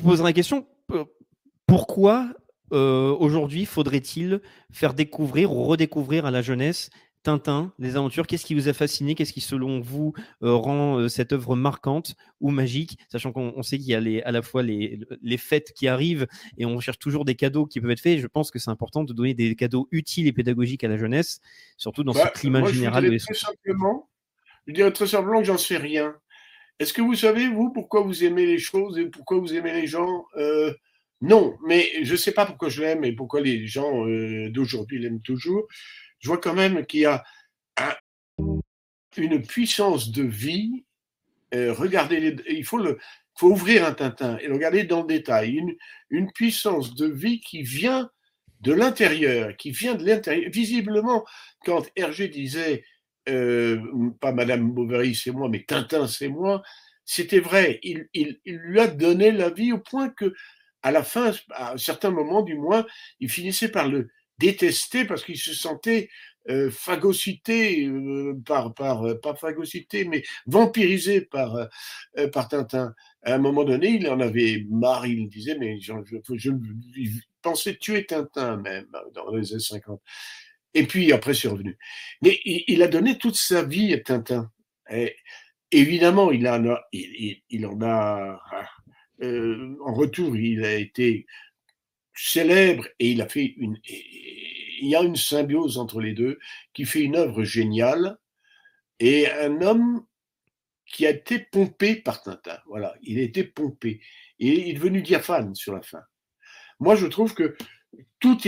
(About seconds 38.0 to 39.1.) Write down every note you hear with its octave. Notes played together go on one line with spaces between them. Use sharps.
D#2 D#3 G3